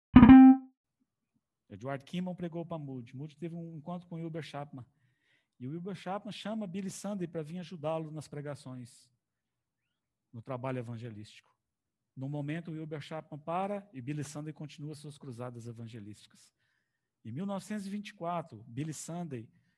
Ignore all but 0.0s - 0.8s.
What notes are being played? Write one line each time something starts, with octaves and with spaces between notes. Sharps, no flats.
B3
A#3
C4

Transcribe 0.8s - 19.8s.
Edward Kimball pregou para Moody. Moody teve um encontro com Wilbur Chapman. E o Wilbur Chapman chama Billy Sunday para vir ajudá-lo nas pregações, no trabalho evangelístico. No momento, o Wilbur Chapman para e Billy Sunday continua suas cruzadas evangelísticas. Em 1924, Billy Sunday